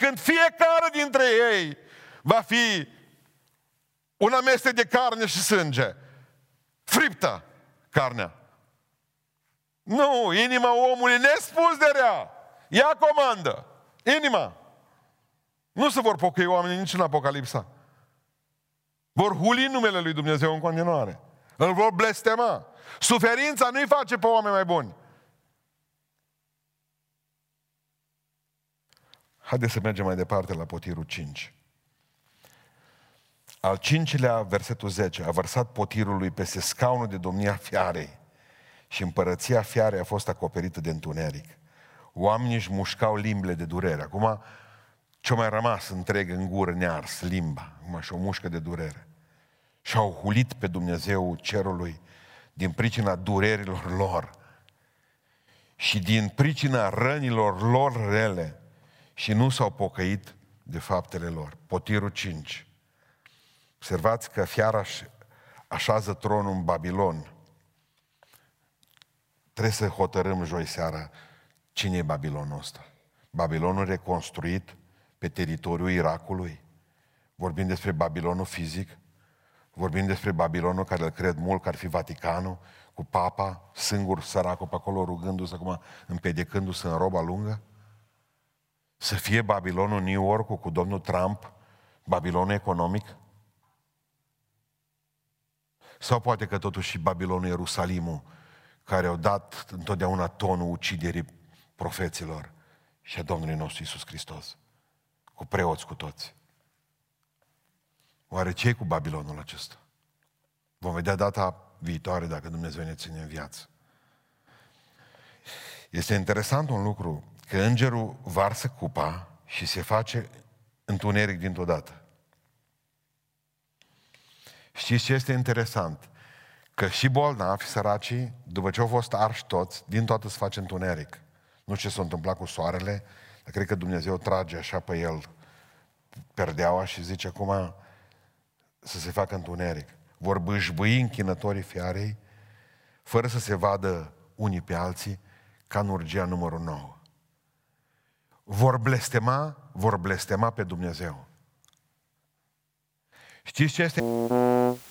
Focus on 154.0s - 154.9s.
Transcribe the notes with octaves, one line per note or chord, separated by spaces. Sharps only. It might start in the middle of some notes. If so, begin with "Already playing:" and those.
Already playing: A#2
B2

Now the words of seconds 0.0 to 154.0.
când fiecare dintre ei va fi un amestec de carne și sânge. Friptă carnea. Nu, inima omului nespus de rea. Ia comandă. Inima. Nu se vor pocăi oamenii nici în Apocalipsa. Vor huli numele lui Dumnezeu în continuare. Îl vor blestema. Suferința nu-i face pe oameni mai buni. Haideți să mergem mai departe la potirul 5. Al cincilea, versetul 10, a vărsat potirul lui peste scaunul de domnia fiarei și împărăția fiarei a fost acoperită de întuneric. Oamenii își mușcau limbile de durere. Acum, ce mai rămas întreg în gură nears, limba, acum și o mușcă de durere. Și au hulit pe Dumnezeu cerului din pricina durerilor lor și din pricina rănilor lor rele și nu s-au pocăit de faptele lor. Potirul 5. Observați că fiara așează tronul în Babilon. Trebuie să hotărâm joi seara cine e Babilonul ăsta. Babilonul reconstruit pe teritoriul Irakului. Vorbim despre Babilonul fizic, vorbim despre Babilonul care îl cred mult că ar fi Vaticanul, cu papa, singur săracul pe acolo rugându-se acum, împedecându-se în roba lungă. Să fie Babilonul New York cu domnul Trump, Babilonul economic? Sau poate că totuși și Babilonul Ierusalimul, care au dat întotdeauna tonul uciderii profeților și a Domnului nostru Isus Hristos, cu preoți cu toți. Oare ce cu Babilonul acesta? Vom vedea data viitoare dacă Dumnezeu ne ține în viață. Este interesant un lucru, că îngerul varsă cupa și se face întuneric dintr-o dată. Știți ce este interesant? Că și bolnavi, săracii, după ce au fost arși toți, din toată se face întuneric. Nu ce s-a întâmplat cu soarele, dar cred că Dumnezeu trage așa pe el perdeaua și zice acum să se facă întuneric. Vor bâșbâi închinătorii fiarei, fără să se vadă unii pe alții, ca în urgia numărul 9. Vor blestema, vor blestema pe Dumnezeu. Știți ce este